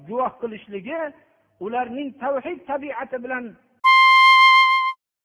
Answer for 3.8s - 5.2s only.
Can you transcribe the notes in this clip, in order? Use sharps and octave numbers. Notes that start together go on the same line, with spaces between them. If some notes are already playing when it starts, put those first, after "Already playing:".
C6